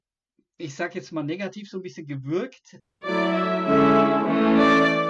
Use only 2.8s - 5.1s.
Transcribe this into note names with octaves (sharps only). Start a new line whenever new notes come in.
F#3 A3 E4 D5
E5
D3 G#3 C#4 E4 E5
E3 A3 C#4
D5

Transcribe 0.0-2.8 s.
ich sag jetzt mal negativ, so ein bisschen gewirkt.